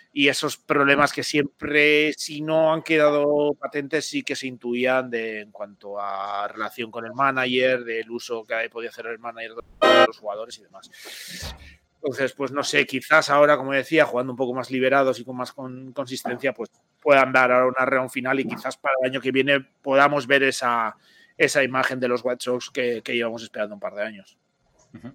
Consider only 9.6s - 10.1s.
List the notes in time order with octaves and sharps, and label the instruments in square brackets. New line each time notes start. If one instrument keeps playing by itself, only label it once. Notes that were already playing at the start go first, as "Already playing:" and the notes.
[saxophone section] A#2 G3 C4 D#5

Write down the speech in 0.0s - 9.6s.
y esos problemas que siempre, si no han quedado patentes, sí que se intuían de, en cuanto a relación con el manager, del uso que podía hacer el manager de